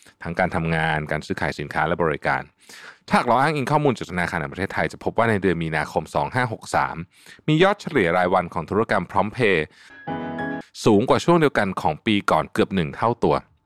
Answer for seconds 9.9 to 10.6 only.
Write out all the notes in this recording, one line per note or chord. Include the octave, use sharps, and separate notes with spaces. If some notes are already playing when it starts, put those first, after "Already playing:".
Already playing: G#6
F#2 E3 G#3 B3
E3 G#3 C#4 G#6